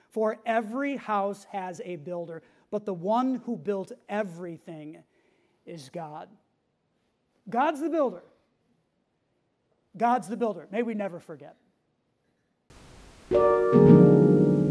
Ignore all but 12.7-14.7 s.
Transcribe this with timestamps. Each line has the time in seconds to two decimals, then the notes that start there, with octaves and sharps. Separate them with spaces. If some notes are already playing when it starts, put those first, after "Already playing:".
13.31 F#4 A#4 D5
13.72 D3 F#3 A#3 B3 G#4 A#4
13.86 D3 F3 G#3 A#3 D4 D#4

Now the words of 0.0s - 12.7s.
For every house has a builder, but the one who built everything is God. God's the builder. God's the builder. May we never forget.